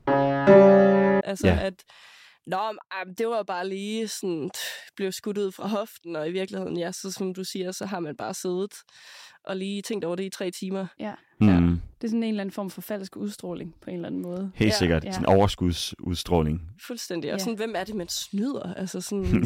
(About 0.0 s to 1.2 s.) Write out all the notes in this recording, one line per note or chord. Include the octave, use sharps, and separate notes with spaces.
C#3
G3